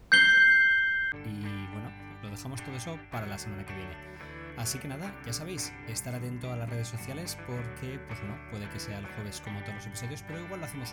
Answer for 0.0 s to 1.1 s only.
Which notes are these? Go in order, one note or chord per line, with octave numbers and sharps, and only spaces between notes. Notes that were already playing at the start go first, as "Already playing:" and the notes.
G6 C7 G7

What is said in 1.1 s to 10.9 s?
y bueno, lo dejamos todo eso para la semana que viene. Así que nada, ya sabéis, estar atento a las redes sociales porque, pues bueno, puede que sea el jueves como todos los episodios, pero igual lo hacemos